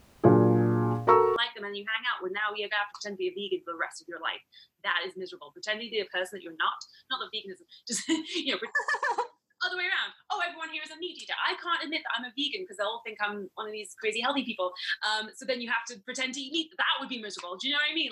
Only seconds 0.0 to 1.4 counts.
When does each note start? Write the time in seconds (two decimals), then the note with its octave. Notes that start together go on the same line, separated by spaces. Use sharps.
0.24 A#2 F#3 D4 F4 G#4
1.07 F#4 A4 A#4 A#5 C#6 E6